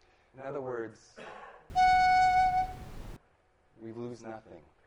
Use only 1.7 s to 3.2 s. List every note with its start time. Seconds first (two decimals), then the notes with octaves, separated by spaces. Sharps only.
1.76 F#5